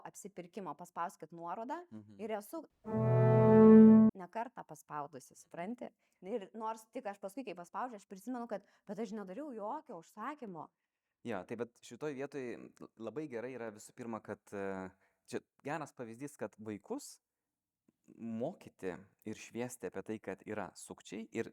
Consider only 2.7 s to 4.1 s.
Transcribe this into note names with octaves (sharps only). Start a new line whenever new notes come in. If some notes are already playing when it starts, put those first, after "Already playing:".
E2 B2 A3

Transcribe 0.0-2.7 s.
apsipirkimo, paspauskit nuorodą Mhm. ir esu